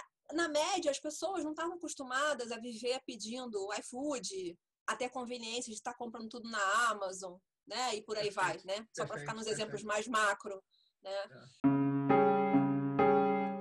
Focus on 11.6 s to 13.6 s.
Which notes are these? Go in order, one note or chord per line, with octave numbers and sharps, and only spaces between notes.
C#3
G3 C#4 G#4
C#3
G3 C#4 G#4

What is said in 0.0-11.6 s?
na média, as pessoas não estavam acostumadas a viver pedindo iFood, até conveniência de estar comprando tudo na Amazon, né? E por aí perfeito, vai, né? Só para ficar nos perfeito. exemplos mais macro, né?